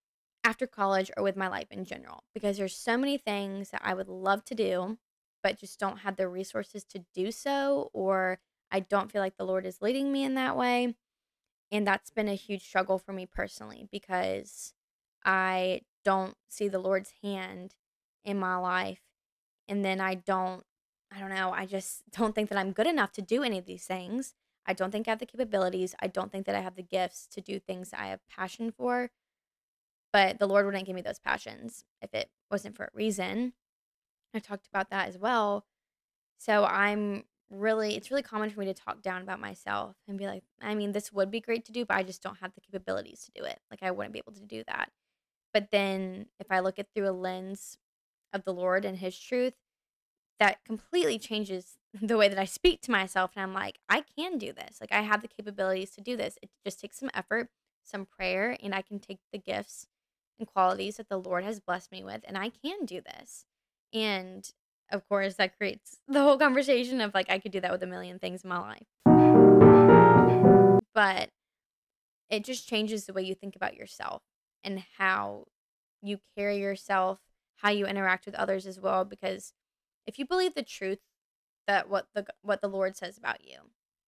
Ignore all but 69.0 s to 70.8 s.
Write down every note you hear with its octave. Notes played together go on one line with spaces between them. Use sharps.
B2 D#4
G3 A#3
A#2 G4 A4
F3 A#3 G#4 A#4
B2
G3 B3